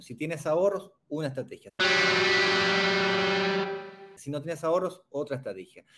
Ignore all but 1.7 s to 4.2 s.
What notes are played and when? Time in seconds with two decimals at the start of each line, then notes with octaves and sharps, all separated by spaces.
1.81 F#3 G3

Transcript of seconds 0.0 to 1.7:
Si tienes ahorros, una estrategia.